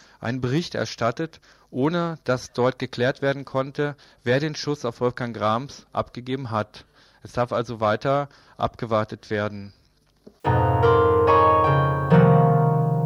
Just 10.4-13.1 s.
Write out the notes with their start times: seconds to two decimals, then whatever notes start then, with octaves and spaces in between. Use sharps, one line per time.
10.44 F2 G#2 B2 A#5
10.83 A#4 B5 C6 D6
11.27 C#5 D#5 G#5 A#5 B5 C#6
11.64 C#3 G5
12.10 C3 D#3 F3 G3 A#3 F#4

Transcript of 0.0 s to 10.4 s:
einen Bericht erstattet, ohne dass dort geklärt werden konnte, wer den Schuss auf Wolfgang Grams abgegeben hat. Es darf also weiter abgewartet werden.